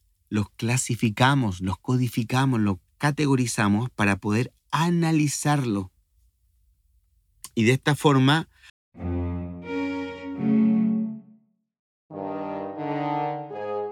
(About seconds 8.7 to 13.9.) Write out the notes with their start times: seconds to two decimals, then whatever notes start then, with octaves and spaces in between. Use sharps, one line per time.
8.97 F2
9.63 C#4 A#4
10.34 C#3 F#3 A3
12.12 G2 D#3
12.77 D3 D#3
13.51 G#2 G#4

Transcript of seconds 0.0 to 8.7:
los clasificamos, los codificamos, los categorizamos para poder analizarlo. Y de esta forma